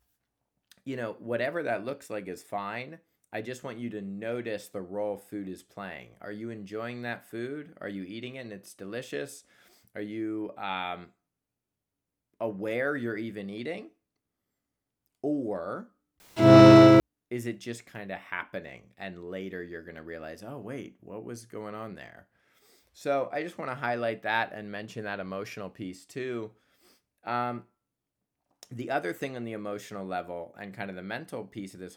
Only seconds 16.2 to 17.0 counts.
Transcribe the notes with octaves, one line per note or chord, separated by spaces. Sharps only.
G#2 C3 E4